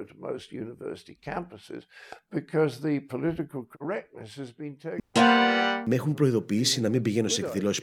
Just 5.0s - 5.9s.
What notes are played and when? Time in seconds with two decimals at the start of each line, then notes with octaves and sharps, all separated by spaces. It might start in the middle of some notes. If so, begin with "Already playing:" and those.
5.16 G3 A#3 B3 F4 B4 C5 F5 F#5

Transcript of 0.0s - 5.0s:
to most university campuses because the political correctness has been taken.